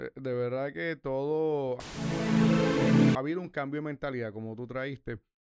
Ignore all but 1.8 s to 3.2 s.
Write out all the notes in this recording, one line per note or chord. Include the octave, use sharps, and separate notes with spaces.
C#3 E3 A3
C5
C3 E3 A3 D4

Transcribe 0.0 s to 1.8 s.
Eh, De verdad que todo...